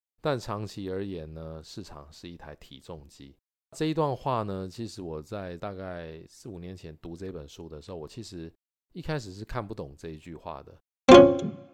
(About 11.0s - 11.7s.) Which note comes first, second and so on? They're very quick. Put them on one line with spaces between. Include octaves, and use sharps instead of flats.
C4 F4 C#4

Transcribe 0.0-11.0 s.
但长期而言呢，市场是一台体重机。这一段话呢，其实我在大概四五年前读这本书的时候，我其实一开始是看不懂这一句话的。